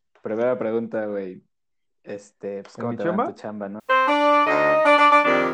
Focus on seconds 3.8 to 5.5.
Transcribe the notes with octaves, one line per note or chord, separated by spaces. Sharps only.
C4 C5
D4 D5
D2 D3 D#4 D#5
D4 D5
D4 D5
D4 D5
F2 C3 D#3 D4 D5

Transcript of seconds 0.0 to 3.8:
primera pregunta, güey. Este, pues, ¿En ¿cómo te va en chamba? tu chamba, no?